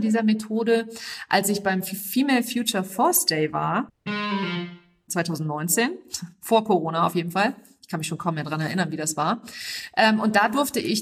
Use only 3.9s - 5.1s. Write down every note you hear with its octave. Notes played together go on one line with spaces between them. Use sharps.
G#3
G3
F3